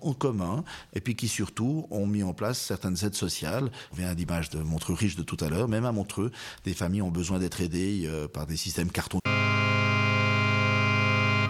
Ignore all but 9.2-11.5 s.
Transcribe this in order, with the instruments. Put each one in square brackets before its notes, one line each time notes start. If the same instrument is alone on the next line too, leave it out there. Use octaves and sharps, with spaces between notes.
[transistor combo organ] G#2 C3 C6 D6 D#6 F6